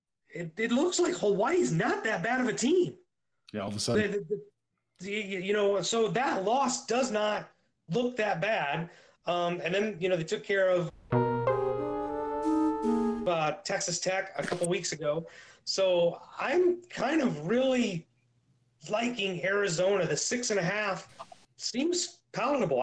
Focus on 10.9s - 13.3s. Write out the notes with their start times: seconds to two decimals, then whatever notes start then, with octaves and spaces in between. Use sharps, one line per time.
11.12 B2 A#4
11.47 G4 G#4 C5
11.77 D4
12.08 A4
12.43 D#4
12.83 A#3 G#4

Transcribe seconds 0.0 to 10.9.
it, it looks like Hawaii's not that bad of a team. Yeah, all of a sudden, the, the, the, you know, so that loss does not look that bad. Um, and then, you know, they took care of